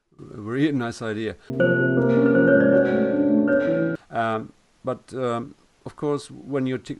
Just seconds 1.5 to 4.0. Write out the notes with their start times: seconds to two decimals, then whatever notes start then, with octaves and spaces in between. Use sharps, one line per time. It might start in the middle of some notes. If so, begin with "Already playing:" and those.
Already playing: C3 A#3
1.59 F3 C5
1.78 C3
1.97 A#3
2.16 C#4
2.26 B4
2.35 F3 C5
2.48 B4 C#5
2.54 G#2
2.60 C5 D5
2.72 F#4 B4 C#5
2.92 A3
3.10 D4
3.29 A3
3.48 B3 B4 C#5
3.67 E3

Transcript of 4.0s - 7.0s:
Um, but um, of course, when you're